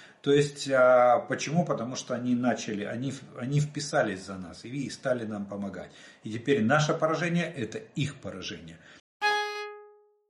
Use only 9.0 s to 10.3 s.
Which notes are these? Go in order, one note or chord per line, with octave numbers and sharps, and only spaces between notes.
G#4 G#5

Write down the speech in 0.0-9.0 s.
То есть, почему? Потому что они начали, они, они вписались за нас и стали нам помогать. И теперь наше поражение– это их поражение.